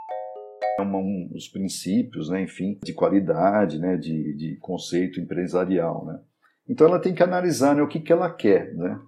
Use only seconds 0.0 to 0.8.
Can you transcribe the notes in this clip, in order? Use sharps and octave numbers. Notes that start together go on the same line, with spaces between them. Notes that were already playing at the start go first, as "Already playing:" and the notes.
Already playing: A5
C5 D#5 F#5
G#4
C5 D#5 F#5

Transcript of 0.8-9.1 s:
Uma, um, os princípios, né? Enfim, de qualidade, né? De, de conceito empresarial, né? Então ela tem que analisar né, o que, que ela quer. Né?